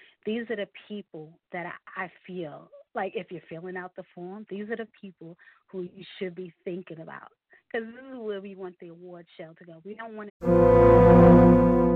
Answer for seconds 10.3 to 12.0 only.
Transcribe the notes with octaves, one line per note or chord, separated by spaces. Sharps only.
A1 F3 B3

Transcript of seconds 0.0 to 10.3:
these are the people that I, I feel like if you're filling out the form, these are the people who you should be thinking about because this is where we want the award show to go. We don't want